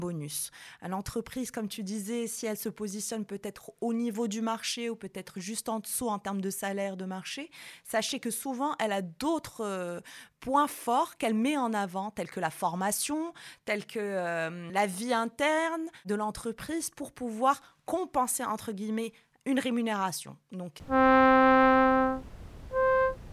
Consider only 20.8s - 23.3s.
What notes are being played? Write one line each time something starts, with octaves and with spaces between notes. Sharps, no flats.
C4
C5